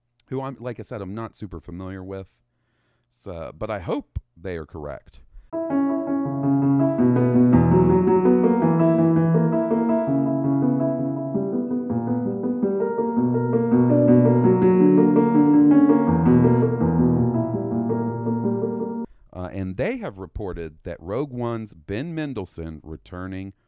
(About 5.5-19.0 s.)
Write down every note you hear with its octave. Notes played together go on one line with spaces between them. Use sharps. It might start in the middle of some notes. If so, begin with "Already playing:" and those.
E4
C#4
E4
C#4
C#3
C#3
C#3
E4
B2
B3
B2
E2
F#3
F#3
F#3
B3
A#3
E3
E4
E3
E3
A#3
E4
A#3
E4
C#3
E4
C#3
B3
E4
C#3
E4
G3
B3
B3
A#2
B3
G3
B3
G3
A#4
A#3
B2
A#4
A#3
B2
D4
B2
A#3
F#3
F#3
D3
A#3
A#3
D3
D3
C#4
A#3
E2
B2
A#3
A#3
E2
B2
A#2
E4
G3
A#2
A#3
A#2
A#3
G3
A#3
A#3